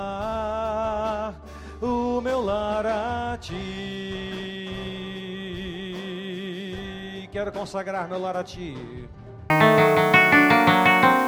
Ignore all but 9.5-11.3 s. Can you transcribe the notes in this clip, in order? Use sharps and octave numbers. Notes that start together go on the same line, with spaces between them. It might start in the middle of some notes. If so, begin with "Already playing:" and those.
Already playing: D#3 D#4
A3
F#3
F#3
F#4
D4
A#3
F#3
F#4
C4